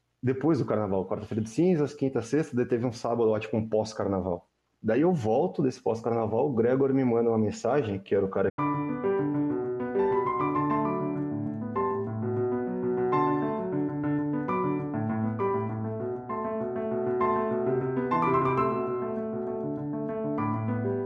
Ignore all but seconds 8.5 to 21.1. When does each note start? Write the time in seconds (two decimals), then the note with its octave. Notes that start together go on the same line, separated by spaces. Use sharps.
8.58 D3 B5 D6
8.74 D3
8.89 B3
9.04 G3
9.19 D3
9.34 D3
9.50 B2
9.64 B2
9.80 B3
9.95 G3 A5
10.10 B2 B5
10.25 B2 C6
10.39 D3 B5 D6
10.55 D3 A5 C6
10.70 A3 A5 C6
10.85 F#3 B5 D6
11.00 D3
11.15 D3
11.31 A2
11.46 A2
11.61 B3
11.76 G3 A5 C6
11.91 A2
12.07 A2
12.22 B2
12.36 B2
12.52 B3
12.67 F#3
12.83 B2
12.97 B2
13.12 D3 A5 C6
13.27 D3
13.42 A3
13.58 F#3
13.72 D3
13.89 D3
14.04 D3
14.18 D3
14.33 B3
14.48 F#3 B5 D6
14.64 D3
14.79 D3
14.94 A2
15.10 A2
15.23 B3
15.39 G3 B5 D6
15.54 A2
15.69 A2
15.84 A3
16.00 B2
16.15 B2
16.29 A3 A5 C6
16.45 A3
16.60 B2
16.76 A3
16.91 B2
17.06 B2
17.21 A3 A5 C6
17.36 A3
17.51 B2
17.66 C3
17.81 C3
17.96 B3
18.11 E3 A5 C6
18.22 B5 D6
18.26 C3
18.34 C6 E6
18.41 C3 B5 D6
18.57 A3 C6 E6
18.71 B2
18.87 B2
19.02 A3
19.17 A3
19.33 B2
19.47 A3
19.63 D3
19.77 D3
19.93 A3
20.09 A3
20.24 D3
20.38 A2 B5 D6
20.54 A2
20.68 B3
20.84 G3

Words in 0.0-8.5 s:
depois do carnaval, quarta-feira de cinzas, quinta, sexta, daí teve um sábado lá, tipo um pós-carnaval. Daí eu volto desse pós-carnaval, o Gregor me manda uma mensagem, que era o cara